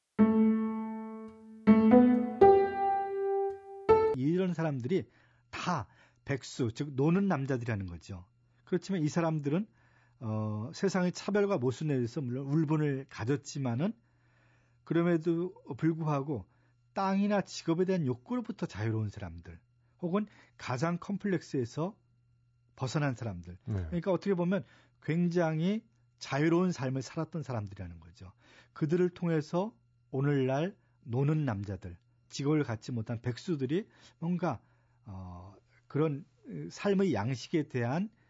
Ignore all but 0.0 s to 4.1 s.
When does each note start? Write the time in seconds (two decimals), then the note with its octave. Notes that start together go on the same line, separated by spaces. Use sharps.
0.19 A3
1.67 A3
1.91 B3
2.41 G4
3.89 A4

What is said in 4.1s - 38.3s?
이런 사람들이 다 백수, 즉 노는 남자들이라는 거죠. 그렇지만 이 사람들은 어, 세상의 차별과 모순에 대해서 물론 울분을 가졌지만은 그럼에도 불구하고 땅이나 직업에 대한 욕구로부터 자유로운 사람들, 혹은 가장 컴플렉스에서 벗어난 사람들. 네. 그러니까 어떻게 보면 굉장히 자유로운 삶을 살았던 사람들이라는 거죠. 그들을 통해서 오늘날 노는 남자들, 직업을 갖지 못한 백수들이 뭔가 어, 그런 삶의 양식에 대한